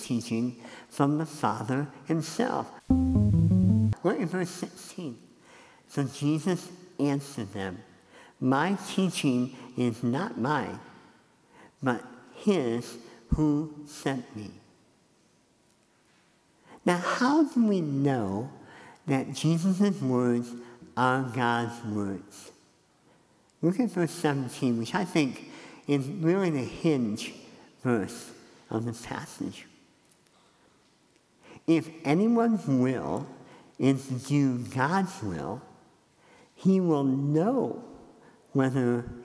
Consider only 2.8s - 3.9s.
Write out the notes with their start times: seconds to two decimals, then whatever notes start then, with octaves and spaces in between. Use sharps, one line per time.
2.90 E2 C4
3.15 G#2 G#3
3.33 E3
3.38 G#2
3.51 F#3
3.63 G#2
3.69 A3